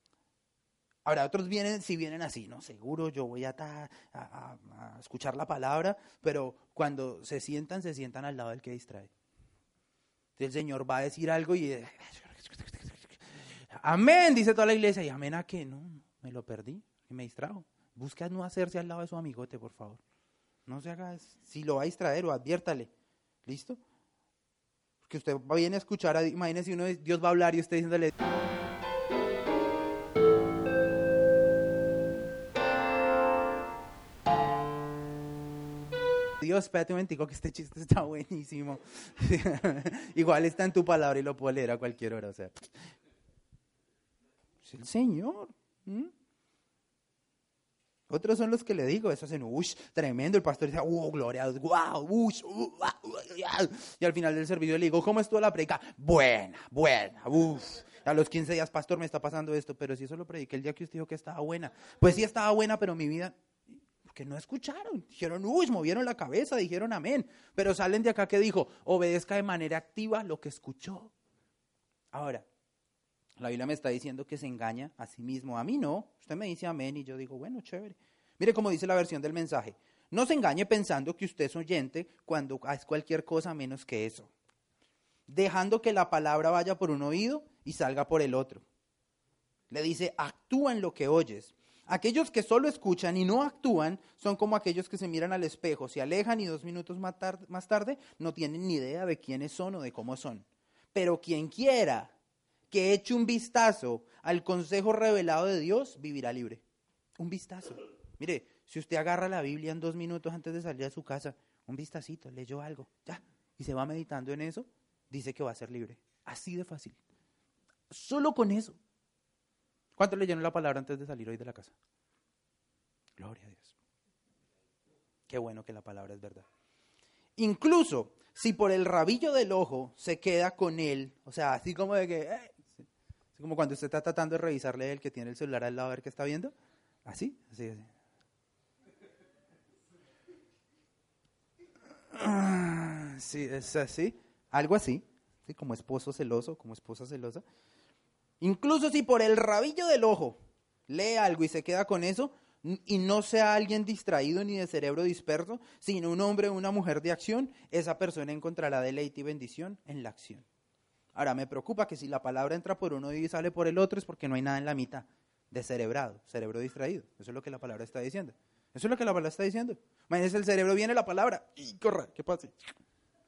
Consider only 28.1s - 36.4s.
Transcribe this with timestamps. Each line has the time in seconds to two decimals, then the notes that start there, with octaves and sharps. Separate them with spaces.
28.19 F#1 G2 F3 G5
28.82 B4 C5 A5
29.10 G3 B3 A4 B4 D#5 E5
29.46 D#3 D4 D#4 G#4 A#4 C#5
30.15 A1 F#2 A4
30.66 C5
32.55 A#3 C4 D4 F4 A4
34.26 D3 F5 G#5
35.93 B4